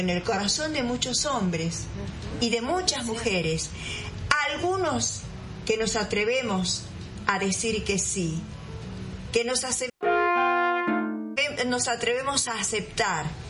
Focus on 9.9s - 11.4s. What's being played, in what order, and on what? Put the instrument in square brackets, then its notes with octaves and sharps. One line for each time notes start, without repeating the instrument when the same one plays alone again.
[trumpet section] F4 [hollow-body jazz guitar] G#4 A#4 F5
[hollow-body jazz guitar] B3 G5
A3 D4 D#4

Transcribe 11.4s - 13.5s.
nos atrevemos a aceptar